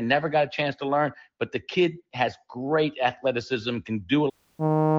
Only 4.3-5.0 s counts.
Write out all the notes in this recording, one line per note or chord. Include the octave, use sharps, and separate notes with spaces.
D#3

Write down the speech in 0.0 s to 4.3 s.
Never got a chance to learn, but the kid has great athleticism, can do a